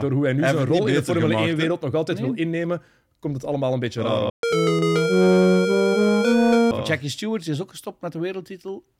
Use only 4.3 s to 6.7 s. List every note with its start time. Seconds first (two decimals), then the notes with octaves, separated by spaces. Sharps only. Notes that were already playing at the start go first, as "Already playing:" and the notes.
4.43 A#4
4.52 E3 A4
4.67 G#4
4.82 G#4
4.96 A#4
5.10 F#3
5.67 G3
5.96 G#3
6.24 A#3 B4
6.52 A#4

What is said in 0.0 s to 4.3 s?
Door hoe hij nu Hij zijn rol in de Formule gemaakt, hè? 1-wereld nog altijd Nee. wil innemen, komt het allemaal een beetje raar Oh.